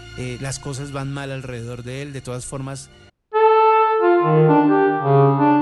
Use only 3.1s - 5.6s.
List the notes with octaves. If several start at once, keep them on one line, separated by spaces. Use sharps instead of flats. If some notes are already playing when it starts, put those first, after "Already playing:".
A4
F4
D#3
D4
G4
C#3
D4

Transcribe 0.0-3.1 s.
eh, las cosas van mal alrededor de él, de todas formas